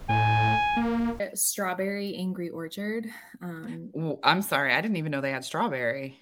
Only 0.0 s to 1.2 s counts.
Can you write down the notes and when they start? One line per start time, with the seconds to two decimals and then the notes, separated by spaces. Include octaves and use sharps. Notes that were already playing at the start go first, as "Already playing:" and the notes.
0.09 A2 G#5
0.77 A#3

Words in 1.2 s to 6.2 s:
strawberry angry orchard. Um, Ooh, I'm sorry, I didn't even know they had strawberry.